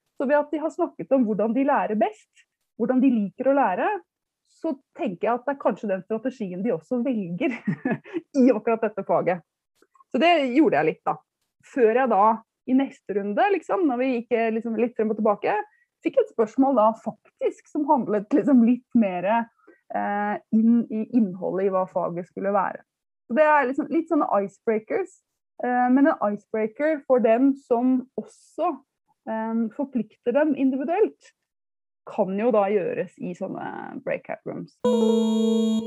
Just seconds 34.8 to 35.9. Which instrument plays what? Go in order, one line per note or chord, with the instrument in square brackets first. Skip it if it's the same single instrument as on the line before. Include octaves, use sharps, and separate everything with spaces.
[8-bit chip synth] A3 [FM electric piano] B4
[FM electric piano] A#4
A4
A#4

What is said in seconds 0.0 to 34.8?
Så ved at de har snakket om hvordan de lærer best, hvordan de liker å lære, så tenker jeg at det er kanskje den strategien de også velger i akkurat dette faget. Så det gjorde jeg litt, da. Før jeg da i neste runde, liksom, når vi gikk liksom, litt frem og tilbake, fikk et spørsmål da faktisk som handlet liksom, litt mer eh, inn i innholdet i hva faget skulle være. Så Det er liksom, litt sånne icebreakers. Eh, men en icebreaker for dem som også eh, forplikter dem individuelt, kan jo da gjøres i sånne breakout rooms.